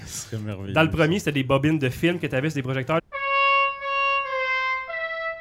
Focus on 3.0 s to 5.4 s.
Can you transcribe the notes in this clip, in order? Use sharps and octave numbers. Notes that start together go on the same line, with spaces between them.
C#5
C#5
C5
E5